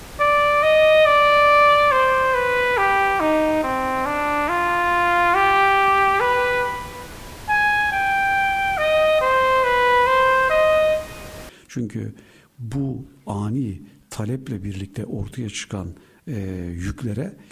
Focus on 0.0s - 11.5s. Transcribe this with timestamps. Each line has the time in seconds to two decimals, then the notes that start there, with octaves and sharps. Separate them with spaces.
0.20 D5
0.63 D#5
1.06 D5
1.92 C5
2.34 B4
2.77 G4
3.20 D#4
3.64 C4
4.06 D4
4.49 F4
5.35 G4
6.20 B4
7.49 G#5
7.92 G5
8.78 D#5
9.21 C5
9.64 B4
10.07 C5
10.50 D#5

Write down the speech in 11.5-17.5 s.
Çünkü bu ani taleple birlikte ortaya çıkan e, yüklere